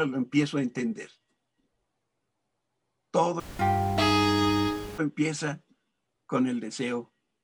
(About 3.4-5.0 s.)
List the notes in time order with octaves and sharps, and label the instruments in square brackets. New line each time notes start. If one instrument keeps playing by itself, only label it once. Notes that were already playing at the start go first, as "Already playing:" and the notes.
[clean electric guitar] G2 [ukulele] F4 G4
[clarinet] D#4 [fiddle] G#4 [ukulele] E5